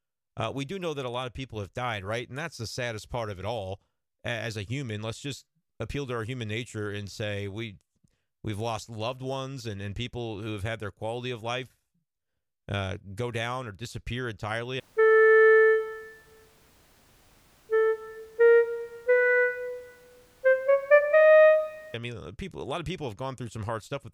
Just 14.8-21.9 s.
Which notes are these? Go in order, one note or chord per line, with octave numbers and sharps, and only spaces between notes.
A4
A4
A#4
B4
C5
C#5
D5
D#5